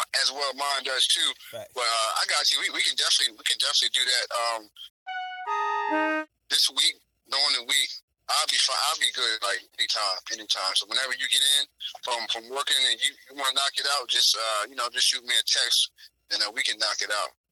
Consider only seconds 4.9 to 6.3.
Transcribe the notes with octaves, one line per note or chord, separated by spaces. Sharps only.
F#5
G#4 A5 A#5 D#6
D#4